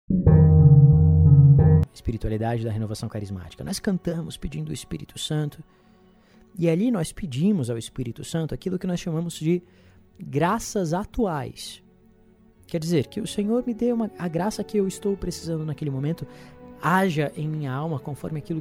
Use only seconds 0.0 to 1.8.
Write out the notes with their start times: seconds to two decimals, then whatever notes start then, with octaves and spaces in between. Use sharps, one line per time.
0.10 F#3
0.26 F2 D#3
0.59 C#3
0.92 F2
1.25 C#3
1.58 F2 D#3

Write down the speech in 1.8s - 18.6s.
espiritualidade da renovação carismática. Nós cantamos pedindo o Espírito Santo e ali nós pedimos ao Espírito Santo aquilo que nós chamamos de graças atuais. Quer dizer, que o Senhor me dê uma, a graça que eu estou precisando naquele momento, haja em minha alma conforme aquilo